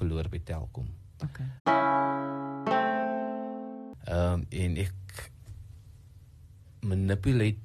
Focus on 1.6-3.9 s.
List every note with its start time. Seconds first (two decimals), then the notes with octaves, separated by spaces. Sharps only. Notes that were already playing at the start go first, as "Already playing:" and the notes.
1.66 C#3 C#4 E4
2.66 A3 C4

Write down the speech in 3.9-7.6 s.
Ehm um, en ek manipulate